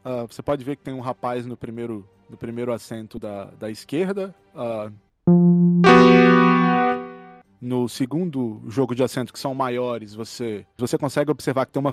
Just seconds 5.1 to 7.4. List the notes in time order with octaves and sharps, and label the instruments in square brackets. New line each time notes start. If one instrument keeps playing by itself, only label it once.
[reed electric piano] F3
[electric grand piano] B3 F#4 G4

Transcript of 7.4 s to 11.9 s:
no segundo jogo de assento, que são maiores, você, você consegue observar que tem uma